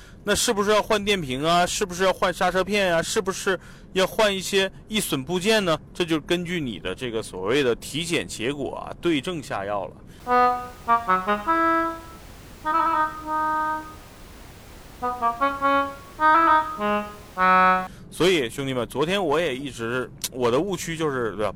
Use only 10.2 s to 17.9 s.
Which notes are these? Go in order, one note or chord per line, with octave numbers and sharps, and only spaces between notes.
B3
A#3
F#3
G#3
E4
D#4
E4
D#4
E4
D#4
D#4
B3
A#3
C#4
C#4
D#4
E4
D#4
G#3
F#3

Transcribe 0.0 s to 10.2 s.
那是不是要换电瓶啊？是不是要换刹车片呀？是不是要换一些易损部件呢？这就根据你的这个所谓的体检结果啊，对症下药了。